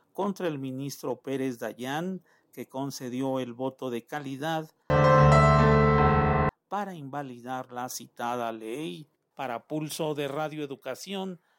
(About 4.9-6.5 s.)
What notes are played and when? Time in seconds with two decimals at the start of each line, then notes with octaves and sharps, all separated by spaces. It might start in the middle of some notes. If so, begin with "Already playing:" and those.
Already playing: E1 D3 A3 C5 D5 E5
5.04 C5
5.18 D2
5.32 E5
5.59 A3
5.98 E1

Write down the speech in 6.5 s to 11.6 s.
para invalidar la citada ley. Para Pulso de Radio Educación,